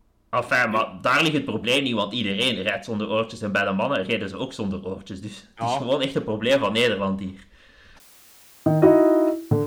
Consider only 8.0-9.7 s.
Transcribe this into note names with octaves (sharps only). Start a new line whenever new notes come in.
D#3
D#4 E4 F#4 D#5
D3